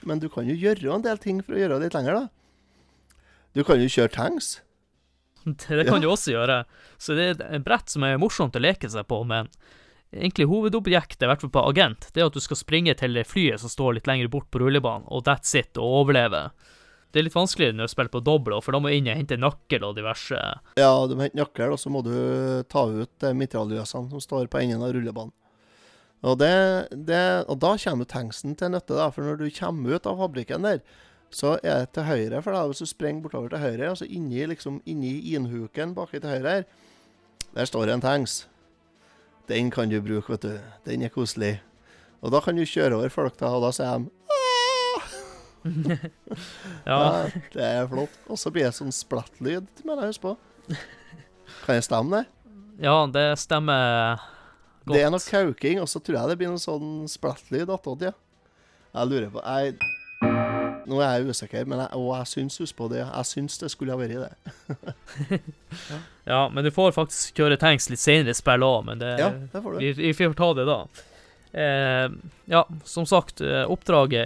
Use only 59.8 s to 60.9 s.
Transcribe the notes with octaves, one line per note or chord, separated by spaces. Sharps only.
D#7
A1 A#2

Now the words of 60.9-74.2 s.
Nå er jeg usikker, men jeg, og jeg syns husk på det. Jeg syns det skulle ha vært det. Ja, men du får faktisk kjøre tanks litt senere i spillet òg, men det Ja, det får du. Vi, vi får ta det da. Eh, ja, som sagt, eh, oppdraget